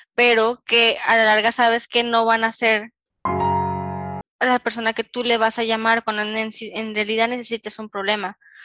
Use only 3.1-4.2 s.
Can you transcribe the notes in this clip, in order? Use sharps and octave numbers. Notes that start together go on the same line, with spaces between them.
F#2 C#3 F#3 C6
A#5